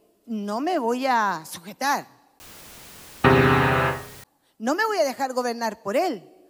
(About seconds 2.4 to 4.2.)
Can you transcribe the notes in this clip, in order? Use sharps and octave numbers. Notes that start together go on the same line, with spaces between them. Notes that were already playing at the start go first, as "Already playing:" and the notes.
G1 E2 G2 C3 G#4 A#6